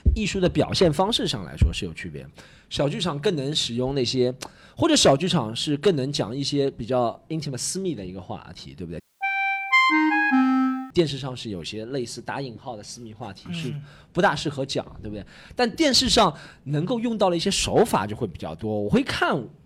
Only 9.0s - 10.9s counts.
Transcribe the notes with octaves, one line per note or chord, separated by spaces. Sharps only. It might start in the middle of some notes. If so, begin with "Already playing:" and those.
G5
C6
D#4
G#5
C4